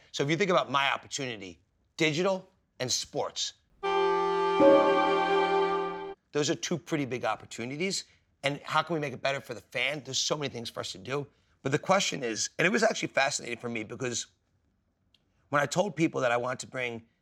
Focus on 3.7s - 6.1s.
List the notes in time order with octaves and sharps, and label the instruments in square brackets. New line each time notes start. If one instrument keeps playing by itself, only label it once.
[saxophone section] F3 G4
[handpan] D#4 C#5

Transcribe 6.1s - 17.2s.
those are two pretty big opportunities. And how can we make it better for the fan? There's so many things for us to do. But the question is, and it was actually fascinating for me because when I told people that I wanted to bring